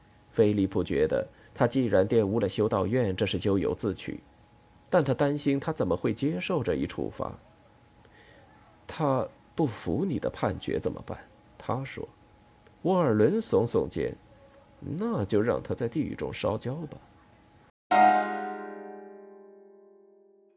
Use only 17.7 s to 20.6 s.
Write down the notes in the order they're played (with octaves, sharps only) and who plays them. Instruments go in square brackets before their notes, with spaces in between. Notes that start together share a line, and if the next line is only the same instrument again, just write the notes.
[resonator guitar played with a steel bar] G3 G#3 D#4 F4 F5 F#5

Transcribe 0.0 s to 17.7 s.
菲利普觉得。他既然玷污了修道院，这是咎由自取，但他担心他怎么会接受这一处罚。他不服你的判决怎么办？他说。沃尔伦耸耸肩，那就让他在地狱中烧焦吧。